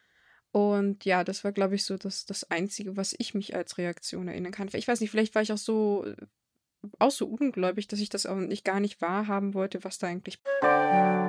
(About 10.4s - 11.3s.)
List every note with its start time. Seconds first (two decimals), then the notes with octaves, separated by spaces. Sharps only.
10.46 C#5
10.62 D3 C5 D5 G5
10.91 F#3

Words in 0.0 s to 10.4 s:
Und ja, das war, glaube ich, so das, das Einzige, was ich mich als Reaktion erinnern kann. Ich weiß nicht, vielleicht war ich auch so, auch so ungläubig, dass ich das auch nicht gar nicht wahrhaben wollte, was da eigentlich